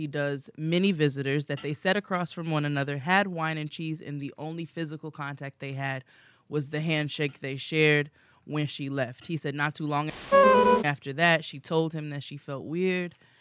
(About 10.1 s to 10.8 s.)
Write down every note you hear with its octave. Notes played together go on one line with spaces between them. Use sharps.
G3 C#5
G#3 C5
A3 B4
A#3 B4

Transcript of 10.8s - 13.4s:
after that, she told him that she felt weird